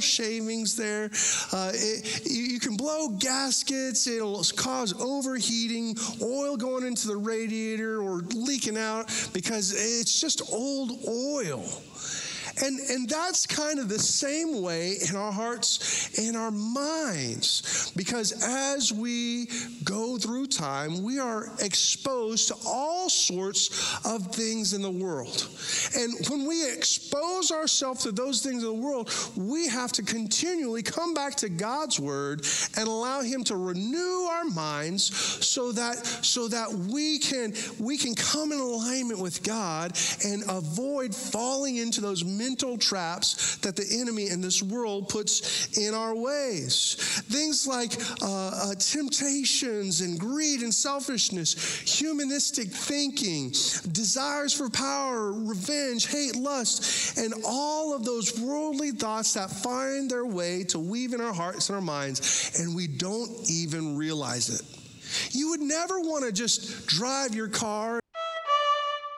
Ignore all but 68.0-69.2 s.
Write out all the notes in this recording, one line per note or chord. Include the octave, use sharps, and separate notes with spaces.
E5
D5